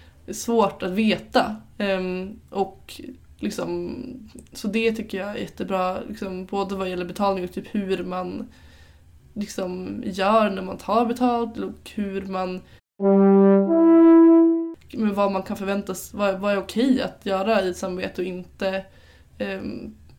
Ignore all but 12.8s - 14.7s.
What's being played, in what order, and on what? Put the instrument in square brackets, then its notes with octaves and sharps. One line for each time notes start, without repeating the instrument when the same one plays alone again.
[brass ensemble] G3
E4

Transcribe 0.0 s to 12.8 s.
svårt att veta. Um, och liksom, så det tycker jag är jättebra, liksom, både vad gäller betalning och typ hur man liksom gör när man tar betalt och hur man,